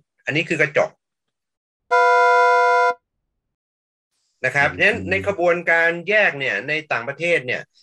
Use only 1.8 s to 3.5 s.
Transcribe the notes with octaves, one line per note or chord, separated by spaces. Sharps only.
B4 F5